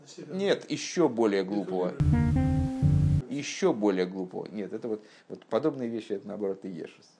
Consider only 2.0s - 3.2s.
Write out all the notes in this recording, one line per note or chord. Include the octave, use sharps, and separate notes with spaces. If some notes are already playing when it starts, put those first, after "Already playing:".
Already playing: F1 D#2 D3
A#3
C4
G1 F2 D3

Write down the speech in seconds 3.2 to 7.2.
Еще более глупого. Нет, это вот, вот подобные вещи, это наоборот и Ешус.